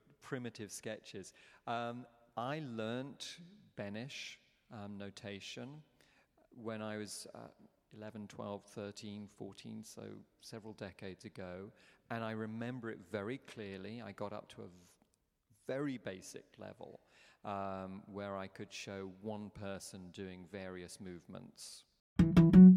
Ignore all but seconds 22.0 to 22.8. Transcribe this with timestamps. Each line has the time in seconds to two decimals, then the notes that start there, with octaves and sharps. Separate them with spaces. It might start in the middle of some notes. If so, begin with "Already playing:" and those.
22.19 E3
22.37 E3
22.53 F#3